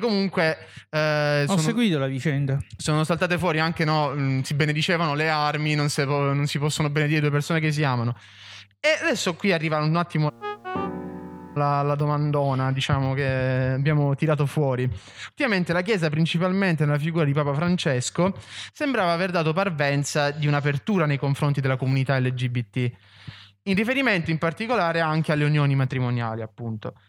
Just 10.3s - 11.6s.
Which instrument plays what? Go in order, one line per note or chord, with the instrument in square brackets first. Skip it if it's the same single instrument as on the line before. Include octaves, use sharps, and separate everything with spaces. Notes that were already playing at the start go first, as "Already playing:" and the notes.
Already playing: [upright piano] A#2
[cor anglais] G#4
F#4
[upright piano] F2 D3 F#3 B3 [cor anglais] G4